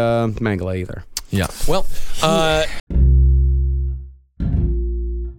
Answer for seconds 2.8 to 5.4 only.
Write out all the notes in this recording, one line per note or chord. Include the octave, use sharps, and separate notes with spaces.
C2 F4
E2 G2
A#1 F4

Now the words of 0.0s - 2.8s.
uh, Mengele either. Yeah. Well, uh,